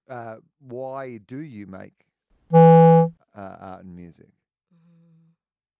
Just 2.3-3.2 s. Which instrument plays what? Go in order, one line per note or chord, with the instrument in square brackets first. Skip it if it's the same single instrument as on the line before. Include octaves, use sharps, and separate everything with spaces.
[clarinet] E3